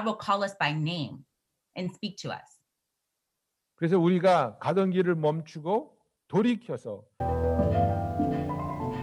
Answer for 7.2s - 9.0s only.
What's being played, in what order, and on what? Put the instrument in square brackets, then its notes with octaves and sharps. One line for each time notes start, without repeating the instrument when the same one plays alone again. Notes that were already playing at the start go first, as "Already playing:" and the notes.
Already playing: [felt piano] E2 B2 B3 G5
B4
B4
G1 G2 E3 A3 D5
F5
G5
F2 D3 A3
B5
C6
B5
B2 A3 A5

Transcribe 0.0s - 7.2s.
will call us by name and speak to us. 그래서 우리가 가던 길을 멈추고 돌이켜서